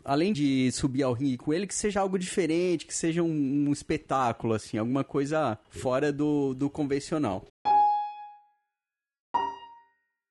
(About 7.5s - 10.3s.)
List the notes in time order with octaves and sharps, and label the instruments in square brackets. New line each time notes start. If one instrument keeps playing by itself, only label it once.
[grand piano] G#5
A#5